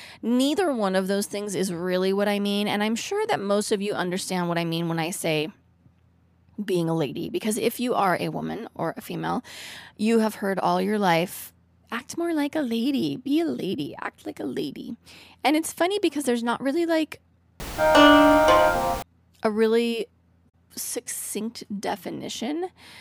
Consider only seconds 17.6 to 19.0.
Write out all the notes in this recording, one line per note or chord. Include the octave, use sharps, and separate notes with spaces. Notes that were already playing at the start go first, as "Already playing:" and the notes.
D#4 F5 G5
D4
F3
A#3 C4